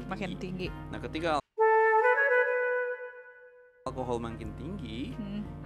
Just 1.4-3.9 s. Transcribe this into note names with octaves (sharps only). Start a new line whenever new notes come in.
A4
B4
C#5
B4
B4